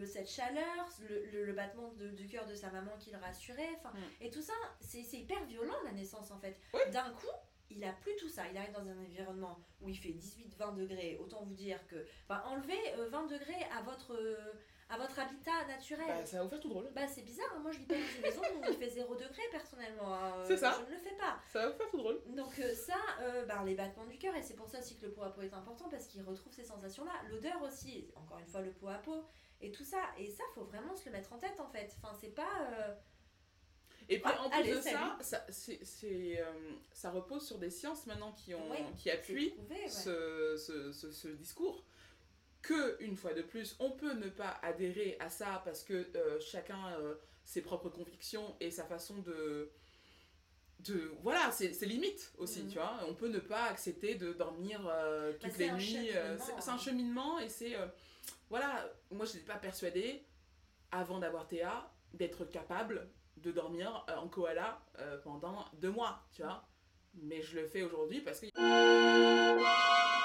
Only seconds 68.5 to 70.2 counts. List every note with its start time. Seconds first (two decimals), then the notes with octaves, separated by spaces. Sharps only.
68.60 A#3 F4 G#5 F#6
69.62 F5 C6 C#6 D#6 F#6